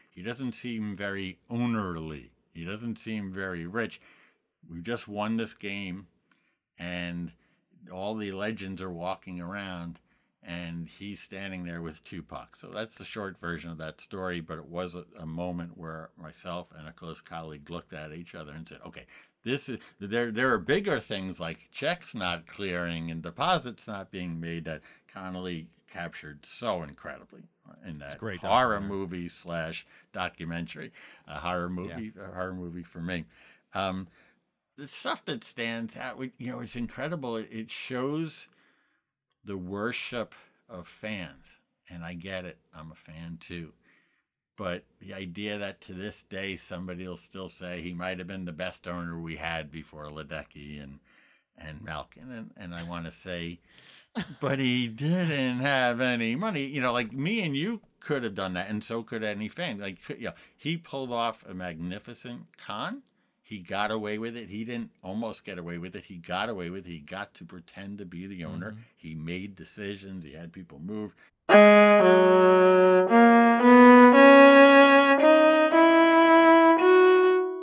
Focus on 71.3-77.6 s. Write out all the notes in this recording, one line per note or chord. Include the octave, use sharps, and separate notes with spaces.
G#3
F#3
A#3
B3
C#4
D#4
E4
F#4